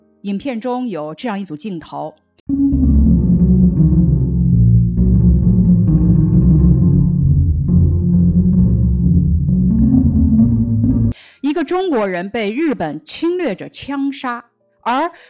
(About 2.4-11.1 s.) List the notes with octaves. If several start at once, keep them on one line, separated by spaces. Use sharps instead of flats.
C#4
C#2 C3 C4
A#3
F#3
A3
F3
C2 C3 F3
F3
F#3
C2 C3 F3
D#3
F3
C2 C3
A#1 A#2
C2 A#2 F#3
D#3
F3
A1 A2 F#3
F3
A#1 A2 D#3
F3
D#3
C2 C3 F#3
F3
D#3
F3
F#1 F#2 C#3
F1 D#2 C#3
F#1 F2 C#3 F3
F1 F2 C3 F3
F#3
F#3
C2 A#2 F3
F1 D#2 C#3
C2 C3 F#3
A3
C4
F1 D#2 C#3 A#3
A3
A1 A2 A#3
A1 A2 A#3 C4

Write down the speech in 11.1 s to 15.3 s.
一个中国人被日本侵略者枪杀，而